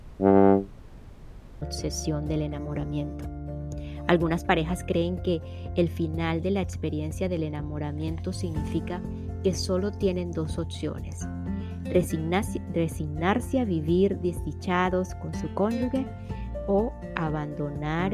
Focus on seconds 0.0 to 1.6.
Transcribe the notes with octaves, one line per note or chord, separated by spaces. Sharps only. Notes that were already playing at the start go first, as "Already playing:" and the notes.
G2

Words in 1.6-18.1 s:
obsesión del enamoramiento. Algunas parejas creen que el final de la experiencia del enamoramiento significa que solo tienen dos opciones, resignarse, a vivir desdichados con su cónyuge o abandonar